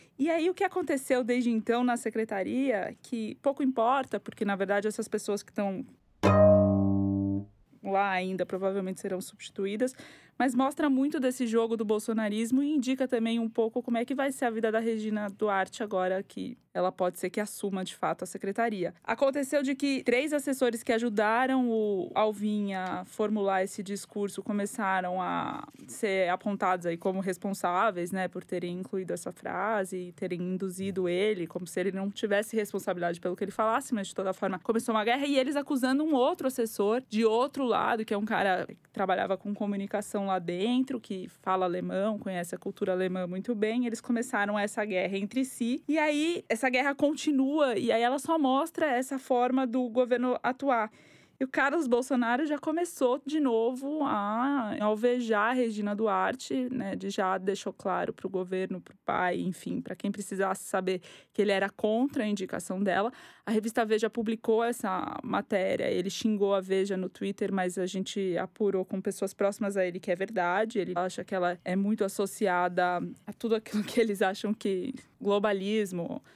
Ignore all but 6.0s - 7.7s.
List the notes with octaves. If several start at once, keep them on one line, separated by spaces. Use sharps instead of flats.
G2 C5 D#5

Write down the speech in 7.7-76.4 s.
lá ainda provavelmente serão substituídas, mas mostra muito desse jogo do bolsonarismo e indica também um pouco como é que vai ser a vida da Regina Duarte agora que ela pode ser que assuma de fato a secretaria. Aconteceu de que três assessores que ajudaram o Alvin a formular esse discurso começaram a ser apontados aí como responsáveis, né, por terem incluído essa frase e terem induzido ele, como se ele não tivesse responsabilidade pelo que ele falasse, mas de toda forma começou uma guerra e eles acusando um outro assessor de outro lado, que é um cara que trabalhava com comunicação lá dentro, que fala alemão, conhece a cultura alemã muito bem. Eles começaram essa guerra entre si. E aí essa guerra continua e aí ela só mostra essa forma do governo atuar. E o Carlos Bolsonaro já começou de novo a alvejar a Regina Duarte, né? De já deixou claro para o governo, para o pai, enfim, para quem precisasse saber que ele era contra a indicação dela. A revista Veja publicou essa matéria, ele xingou a Veja no Twitter, mas a gente apurou com pessoas próximas a ele que é verdade. Ele acha que ela é muito associada a tudo aquilo que eles acham que globalismo,